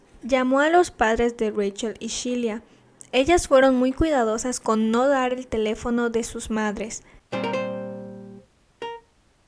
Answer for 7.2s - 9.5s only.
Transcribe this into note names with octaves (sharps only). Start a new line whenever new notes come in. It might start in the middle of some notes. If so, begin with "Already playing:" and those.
A#2 G3 C4 C5
A#4
C5
A#4